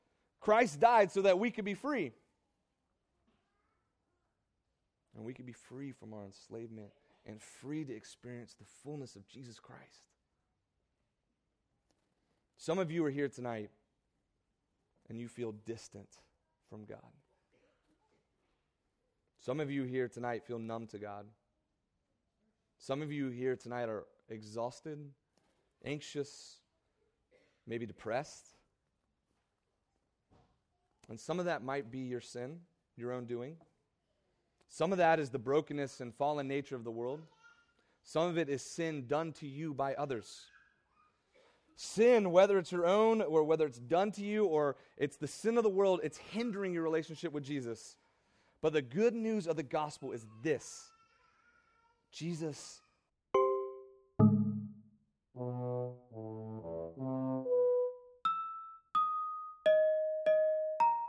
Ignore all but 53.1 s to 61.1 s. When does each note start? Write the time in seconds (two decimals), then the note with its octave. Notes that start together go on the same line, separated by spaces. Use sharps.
53.34 G4 C5 C6
54.19 A2 D3 G#3 A3
55.36 B2
56.12 A2
56.60 E2
56.98 C3
57.46 B4
58.25 E6
58.95 D#6
59.66 D#5
60.26 D#5
60.80 A#5